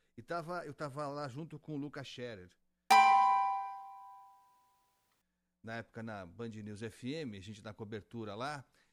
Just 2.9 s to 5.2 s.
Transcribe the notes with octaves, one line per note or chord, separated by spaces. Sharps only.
G5 B5 C6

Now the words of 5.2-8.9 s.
na época na Band News FM, a gente na cobertura lá.